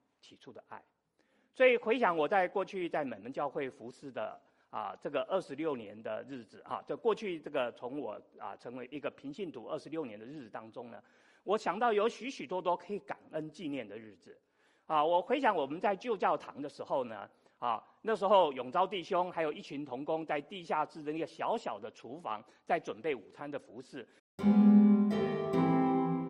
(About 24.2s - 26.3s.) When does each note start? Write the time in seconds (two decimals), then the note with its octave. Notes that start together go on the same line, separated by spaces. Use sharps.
24.39 G3 G#3 B3
25.10 D#2 G4 A4 D#5 E5
25.53 E3 C4 E4 G4